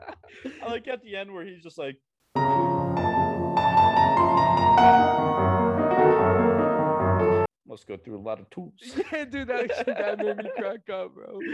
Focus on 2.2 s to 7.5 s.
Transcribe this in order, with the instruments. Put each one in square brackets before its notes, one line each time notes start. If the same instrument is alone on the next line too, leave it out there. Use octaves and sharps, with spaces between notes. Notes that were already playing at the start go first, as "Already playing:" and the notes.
[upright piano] C#3 [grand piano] A#5
[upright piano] F3
F2
[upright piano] F#1 [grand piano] A5
[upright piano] C#3
F3
[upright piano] F2 [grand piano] A5
[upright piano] F#1 [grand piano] A5
[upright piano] C#3 [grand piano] A#5
[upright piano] F3 [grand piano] C6
[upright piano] F2 [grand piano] A#5
[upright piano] F#1 [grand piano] A#5
[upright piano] A#3 [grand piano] F#5
[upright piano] D#4
D#3
F#2
A#3
D#4
[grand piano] F#4
[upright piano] D#3 [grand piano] A4
[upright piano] F#2
A#3
D#4
D#3
F#2
[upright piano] F3 [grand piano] A4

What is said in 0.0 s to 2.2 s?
I like at the end where he's just like,